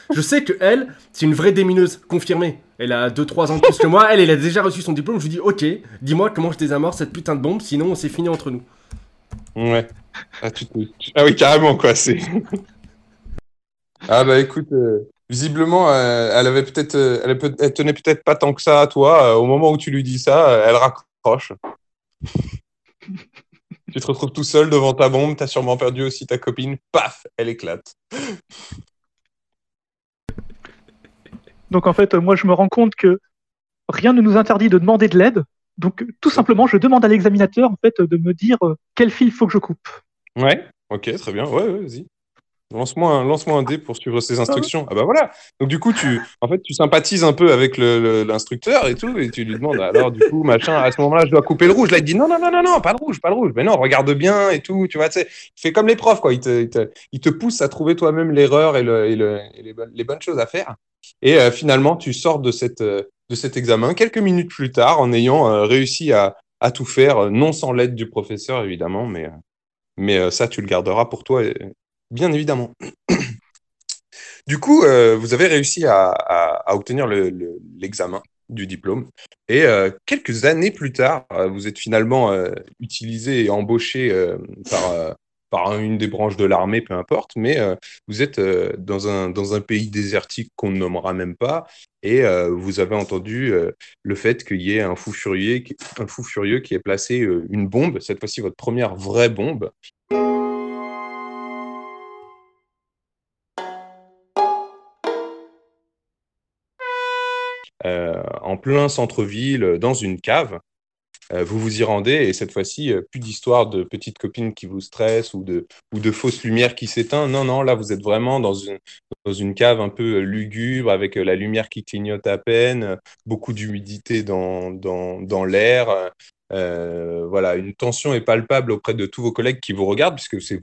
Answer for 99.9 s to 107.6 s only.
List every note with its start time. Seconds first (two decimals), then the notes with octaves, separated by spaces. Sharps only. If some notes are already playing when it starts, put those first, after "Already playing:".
100.11 B3 F#4 G#4 D#5 C6
103.58 F#3
104.37 G4 G#5
105.04 E4 A#4
106.82 B4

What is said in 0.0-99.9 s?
Je sais que elle, c'est une vraie démineuse, confirmée. Elle a 2-3 ans de plus que moi, elle, elle a déjà reçu son diplôme. Je lui dis, ok, dis-moi comment je désamorce cette putain de bombe, sinon c'est fini entre nous. Ouais. Ah, ah, oui, carrément, quoi. C'est. ah bah écoute, euh, visiblement, euh, elle avait peut-être, euh, elle, peut elle, tenait peut-être pas tant que ça à toi. au moment où tu lui dis ça, elle raccroche. tu te retrouves tout seul devant ta bombe, t'as sûrement perdu aussi ta copine. Paf, elle éclate. Donc en fait, moi je me rends compte que rien ne nous interdit de demander de l'aide. Donc, tout simplement, je demande à l'examinateur en fait de me dire euh, quel fil il faut que je coupe. Ouais, ok, très bien. Ouais, vas-y. Lance-moi un, lance un dé pour suivre ses instructions. Ah bah voilà. Donc du coup, tu, en fait, tu sympathises un peu avec l'instructeur et tout, et tu lui demandes alors du coup, machin, à ce moment-là, je dois couper le rouge. Là, il dit non, non, non, non, non, pas de rouge, pas de rouge. Mais non, regarde bien et tout. Tu vois, tu sais, il fait comme les profs, quoi. Il te, il te, pousse à trouver toi-même l'erreur et, le, et, le, les, bonnes choses à faire. Et euh, finalement, tu sors de cette, euh, de cet examen quelques minutes plus tard en ayant euh, réussi à, tout faire, euh, non sans l'aide du professeur évidemment, mais, euh, mais ça tu le garderas pour toi, bien évidemment. Du coup, vous avez réussi à, à, obtenir l'examen du diplôme. Et quelques années plus tard, vous êtes finalement utilisé et embauché par, par une des branches de l'armée, peu importe, mais vous êtes dans, un, dans un pays désertique qu'on ne nommera même pas, et vous avez entendu le fait qu'il y ait un fou, furieux, un fou furieux qui ait placé une bombe, cette fois-ci votre première vraie bombe,